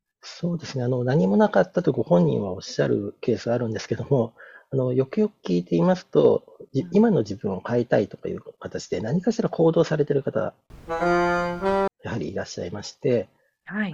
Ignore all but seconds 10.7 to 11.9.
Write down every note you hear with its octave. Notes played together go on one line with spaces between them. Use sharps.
E3
F3
G3